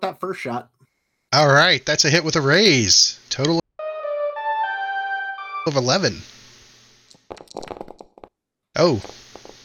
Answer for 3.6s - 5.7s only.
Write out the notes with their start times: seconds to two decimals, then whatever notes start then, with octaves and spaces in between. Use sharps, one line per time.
3.79 D#5
4.03 D5
4.36 A5
4.63 G5
5.38 D6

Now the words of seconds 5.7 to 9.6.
of 11. Oh,